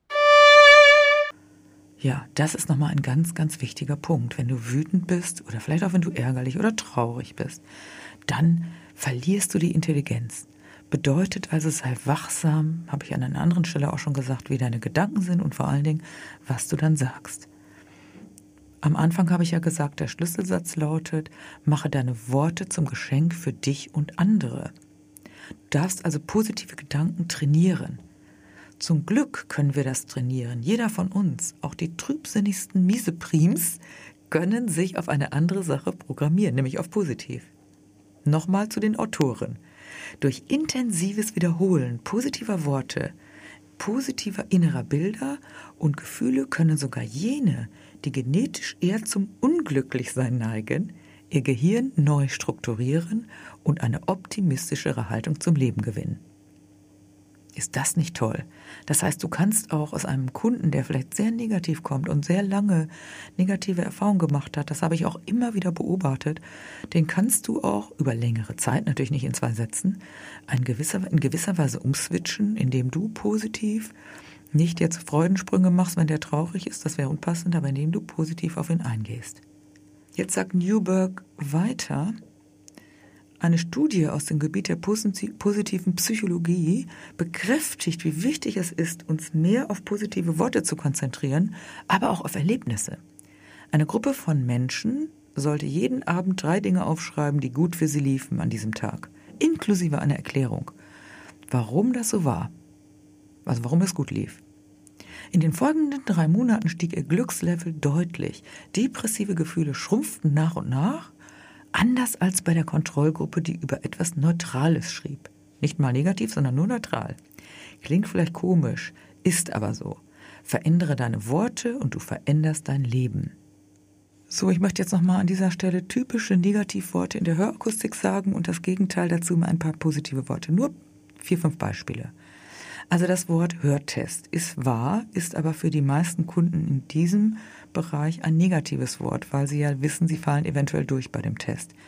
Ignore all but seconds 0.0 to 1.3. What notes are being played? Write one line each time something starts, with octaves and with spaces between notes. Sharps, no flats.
D5